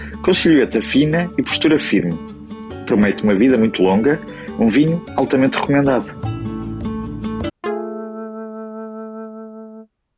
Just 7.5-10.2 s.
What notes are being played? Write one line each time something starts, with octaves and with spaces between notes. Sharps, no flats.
A3 F4 G#4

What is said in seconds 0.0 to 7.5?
com silhueta fina e postura firme, promete uma vida muito longa, um vinho altamente recomendado.